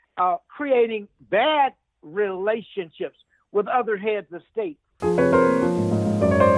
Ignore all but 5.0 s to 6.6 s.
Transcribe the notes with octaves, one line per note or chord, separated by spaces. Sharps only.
F3 G#4
C3 B4 C#5
C3 A#4 C5
A#3
F3
G#2
G#2
G#2
F#2 D5
C#5
C5 D5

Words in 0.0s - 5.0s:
uh, creating bad relationships with other heads of state.